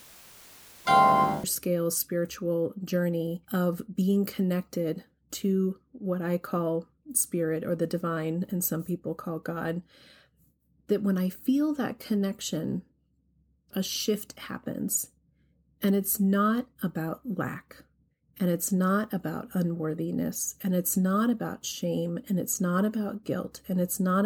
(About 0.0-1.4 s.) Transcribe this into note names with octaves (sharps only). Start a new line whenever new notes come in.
G#1 D2 G3 F5 G5 C6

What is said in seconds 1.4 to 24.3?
scale spiritual journey of being connected to what I call spirit or the divine, and some people call God. That when I feel that connection, a shift happens. And it's not about lack. And it's not about unworthiness. And it's not about shame. And it's not about guilt. And it's not